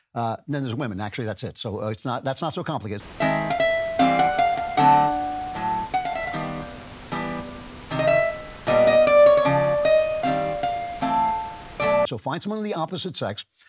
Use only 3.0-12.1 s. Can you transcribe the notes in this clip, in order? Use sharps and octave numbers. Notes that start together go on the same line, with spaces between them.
D#3 G#3 C4 E5
F5
E5
E3 G3 C4 F5
F#5
F5
F5
D3 F#3 A3 C4 F#5
A2 F#3
F#5
F5
E5
F5
D#3 G3 B3
E3 G3 B3
C3 D#3
D#5
E5
A#2 G3 B3 D#5
D#5
D5
C#5
C#5
C#3 F3 D5
D#5
D#3 G3 C4 F5
F5
E3 A3 C4 F5
B2 F#3 A3 D5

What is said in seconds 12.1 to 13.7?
So find someone of the opposite sex.